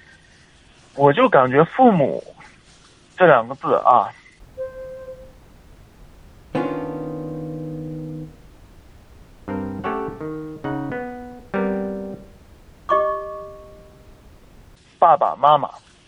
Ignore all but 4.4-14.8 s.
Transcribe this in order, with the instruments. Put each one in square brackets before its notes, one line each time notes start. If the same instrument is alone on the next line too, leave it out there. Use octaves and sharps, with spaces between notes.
[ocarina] C5
[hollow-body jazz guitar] D#3 B3 C#4 D4 F4
[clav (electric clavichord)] G2 C4 A#4
A3 C#4 G4 A4 C#5 F#5
D#3
C#3 D#4 F#5
B3
G3 B3 C4 A#4
[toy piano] G4 D#5 C#6 D6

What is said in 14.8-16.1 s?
爸爸妈妈。